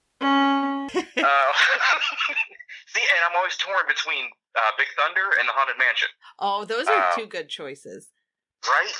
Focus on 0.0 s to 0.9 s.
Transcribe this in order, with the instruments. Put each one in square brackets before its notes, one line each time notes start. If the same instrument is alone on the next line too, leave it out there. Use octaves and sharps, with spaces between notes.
[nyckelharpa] C#4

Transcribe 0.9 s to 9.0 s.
uh, see, and I'm always torn between uh, Big Thunder and the Haunted Mansion. Oh, those are uh, two good choices. Right?